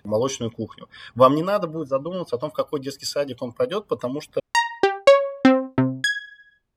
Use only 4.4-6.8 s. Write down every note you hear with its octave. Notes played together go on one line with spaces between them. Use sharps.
A#5
G4
C#5
C4
C3
G#6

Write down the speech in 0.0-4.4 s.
молочную кухню. Вам не надо будет задумываться о том, в какой детский садик он пойдет, потому что